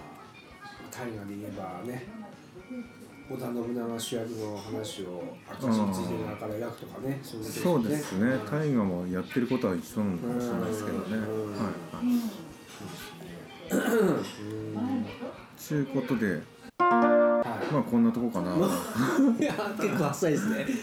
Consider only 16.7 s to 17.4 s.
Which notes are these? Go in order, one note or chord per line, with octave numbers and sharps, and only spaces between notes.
F4
A#3
D4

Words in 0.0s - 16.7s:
まあ大河で言えばね織田信長主役の話を明石ついで側から描くとかねそうですね、うん大河もやってることは一緒なのかもしれないですけどね。うん。はい。はい。ちゅうことで、はい。